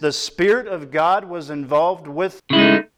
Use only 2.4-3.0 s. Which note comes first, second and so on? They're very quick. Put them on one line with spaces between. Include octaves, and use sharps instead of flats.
C#3 E4 G#3 D#4 A3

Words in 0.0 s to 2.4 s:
the spirit of God was involved with